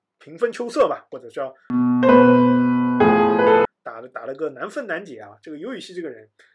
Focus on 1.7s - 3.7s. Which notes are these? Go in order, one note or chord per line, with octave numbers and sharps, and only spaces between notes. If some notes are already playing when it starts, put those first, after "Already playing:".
Already playing: B2
C5
B2 B4
A2 F3 G#4
B4
A4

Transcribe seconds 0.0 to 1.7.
平分秋色吧，或者叫